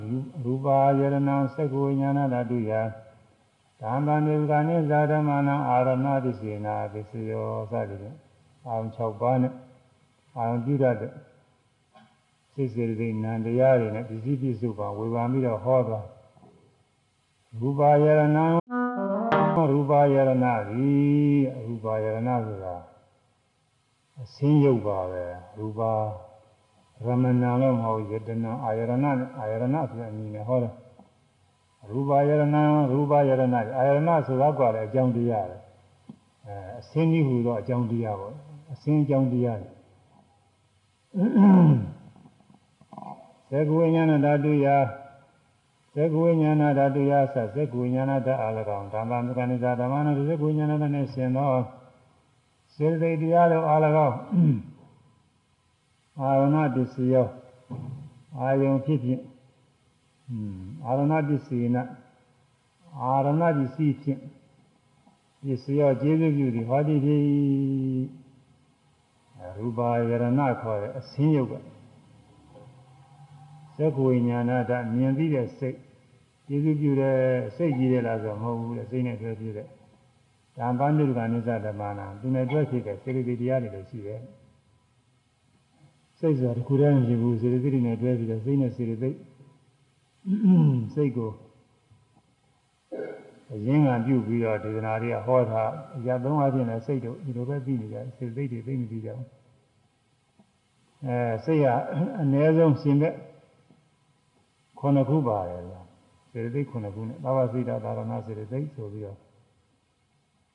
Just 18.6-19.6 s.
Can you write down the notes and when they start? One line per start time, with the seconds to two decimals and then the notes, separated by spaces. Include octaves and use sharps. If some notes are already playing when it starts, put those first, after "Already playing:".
18.70 B3
18.97 G3
19.08 G3
19.15 G#3
19.20 A#3
19.32 D#3 G3